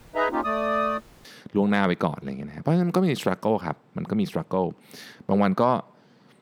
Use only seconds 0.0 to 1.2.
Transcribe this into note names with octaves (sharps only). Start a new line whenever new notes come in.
D#4 G#4 B4 D#5 E5 A#5
A#3 C#4 D#4 F4 G4
A3 D5 D#6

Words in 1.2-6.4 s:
ล่วงหน้าไว้ก่อนอะไรเงี้ยนะเพราะฉะนั้นมันก็มี struggle ครับมันก็มี struggle บางวันก็